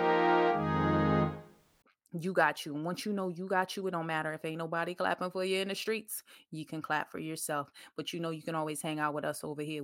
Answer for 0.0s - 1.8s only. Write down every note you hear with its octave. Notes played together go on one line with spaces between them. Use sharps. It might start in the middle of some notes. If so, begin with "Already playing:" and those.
Already playing: F3 A#3 D#4 G4 A#4
F2 D#3 G#3 D#4 G#4